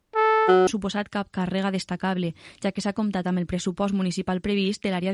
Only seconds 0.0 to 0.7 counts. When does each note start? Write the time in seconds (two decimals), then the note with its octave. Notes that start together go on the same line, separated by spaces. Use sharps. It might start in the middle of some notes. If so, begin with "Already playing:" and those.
0.15 A4
0.48 F#3